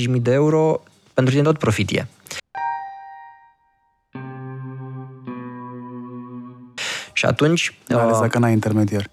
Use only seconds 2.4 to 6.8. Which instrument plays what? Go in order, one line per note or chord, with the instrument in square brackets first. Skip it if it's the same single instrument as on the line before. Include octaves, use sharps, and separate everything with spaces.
[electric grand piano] G5 A#5
[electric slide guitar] C3
B2